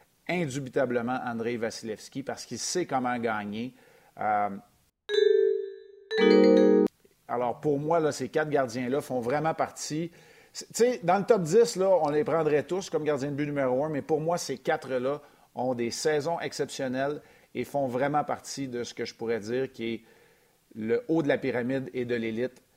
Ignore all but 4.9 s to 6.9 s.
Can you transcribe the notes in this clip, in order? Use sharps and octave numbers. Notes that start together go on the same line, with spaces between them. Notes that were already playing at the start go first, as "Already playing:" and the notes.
G#4
G4 A4
A4
G3 A#3 D#4 F#4 G#4 A#4
A#4 C5
A#4 C5
G#4 A#4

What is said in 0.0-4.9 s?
indubitablement Andrei Vasilevski parce qu'il sait comment gagner. Euh,